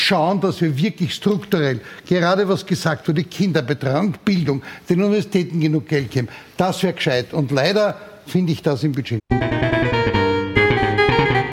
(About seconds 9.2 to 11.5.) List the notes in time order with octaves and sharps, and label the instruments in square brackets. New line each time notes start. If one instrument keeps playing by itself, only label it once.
[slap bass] B2 [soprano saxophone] G4
[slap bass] A#2 [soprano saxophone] E4
[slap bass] A#2 [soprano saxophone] D#4
[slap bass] B2 [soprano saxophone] E4
[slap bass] A#2 [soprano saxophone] E4
[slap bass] B2 [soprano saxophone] B4
[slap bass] A#2 [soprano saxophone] A#4
[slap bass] G#2
[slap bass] G2 [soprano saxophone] A#4
[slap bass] G#2 [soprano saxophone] G#4
[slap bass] A#2
[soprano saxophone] G4
[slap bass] G#2
[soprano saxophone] G#4
[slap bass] B2 [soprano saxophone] A#4
[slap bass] C#3
[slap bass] B2 [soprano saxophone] G#4
[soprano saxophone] G4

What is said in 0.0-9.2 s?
schauen, dass wir wirklich strukturell, gerade was gesagt wurde, Kinderbetreuung, Bildung, den Universitäten genug Geld geben. Das wäre gescheit. Und leider finde ich das im Budget